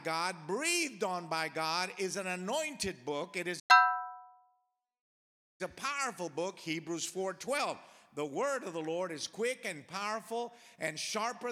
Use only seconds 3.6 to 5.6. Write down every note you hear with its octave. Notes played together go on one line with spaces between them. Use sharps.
F#5 B5 E6 G6